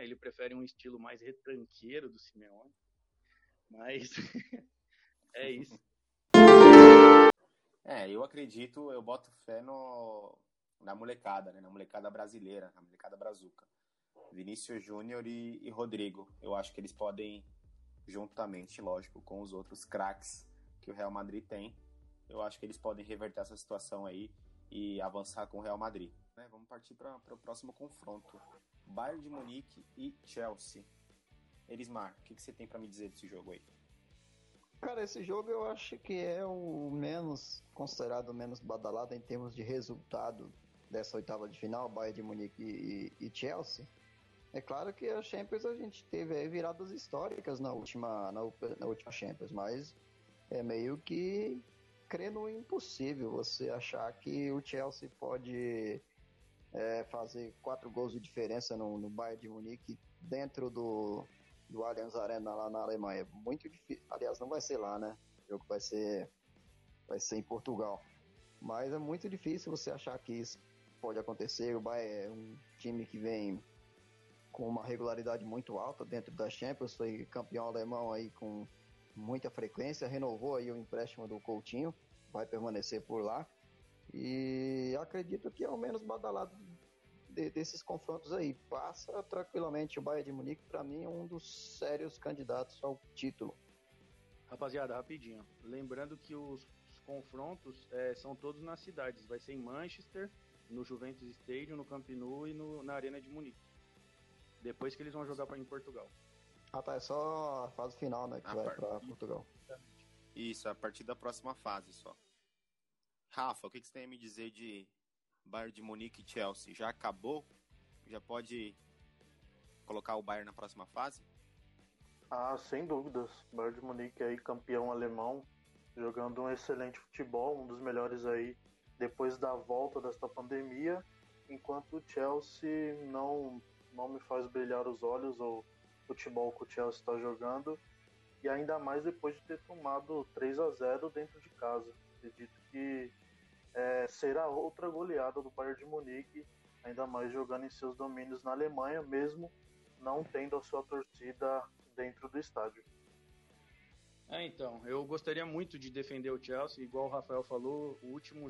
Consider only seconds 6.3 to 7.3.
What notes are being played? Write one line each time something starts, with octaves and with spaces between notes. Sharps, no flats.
A3 F4
G4
D4 F4 A#4
A4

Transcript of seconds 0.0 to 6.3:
Ele prefere um estilo mais retranqueiro do Simeone. Mas é isso.